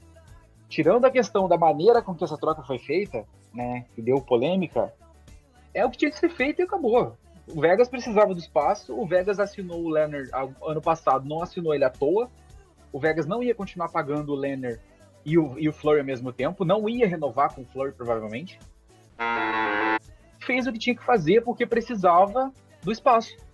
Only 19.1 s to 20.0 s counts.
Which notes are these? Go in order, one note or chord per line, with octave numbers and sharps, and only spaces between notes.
A#2
A2
A2
G#2
A2